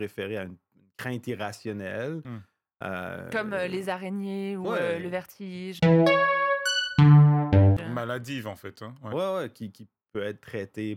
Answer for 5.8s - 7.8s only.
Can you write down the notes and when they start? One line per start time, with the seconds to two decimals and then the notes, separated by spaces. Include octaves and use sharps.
5.82 E3
6.06 C#5
6.65 F#6
6.98 D3
7.52 G2